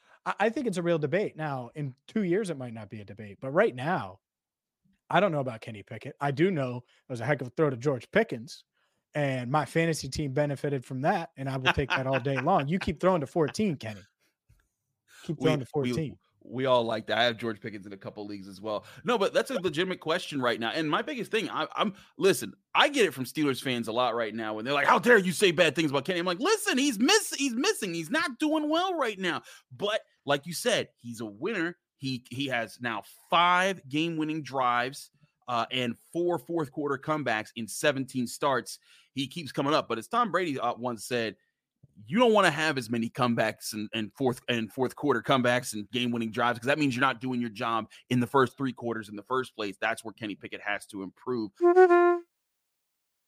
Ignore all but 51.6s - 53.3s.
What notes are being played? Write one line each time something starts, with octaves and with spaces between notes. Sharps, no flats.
F4
F#4
F4